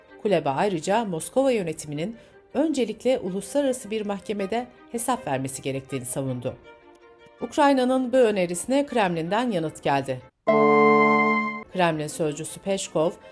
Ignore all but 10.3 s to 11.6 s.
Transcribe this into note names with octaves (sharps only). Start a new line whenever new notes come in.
D3 A3 E5 C6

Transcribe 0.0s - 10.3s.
Kuleba ayrıca Moskova yönetiminin öncelikle uluslararası bir mahkemede hesap vermesi gerektiğini savundu. Ukrayna'nın bu önerisine Kremlin'den yanıt geldi.